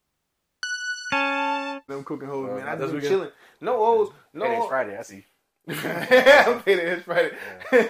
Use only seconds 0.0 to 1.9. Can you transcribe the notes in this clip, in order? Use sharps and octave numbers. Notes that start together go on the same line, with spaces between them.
F#6
C#4 A5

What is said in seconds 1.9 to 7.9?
Them cooking hose, Uh, man. I just been chilling. No hose. No. Hey, it's Friday. I see. I'm paid it. It's Friday.